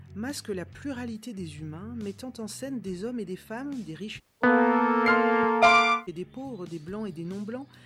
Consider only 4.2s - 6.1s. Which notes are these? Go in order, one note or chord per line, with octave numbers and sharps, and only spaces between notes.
A#3 B3 A4
C6 F6 C7
B3 F5 C6 D6